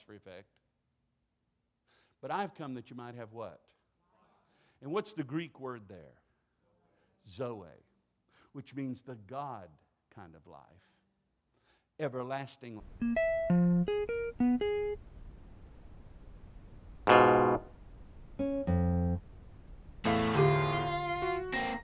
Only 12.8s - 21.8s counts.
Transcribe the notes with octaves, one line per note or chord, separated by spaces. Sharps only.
A#3
E5
F3
G#4
A#4
B3
G#4
G#2 B2 F4
C#4
F2
E2 A2 A3 F5
D3 F4 G4
F#4
A#3 C4 A#6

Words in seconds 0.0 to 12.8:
for effect. But I've come that you might have what? And what's the Greek word there? Zoe, which means the God kind of life, everlasting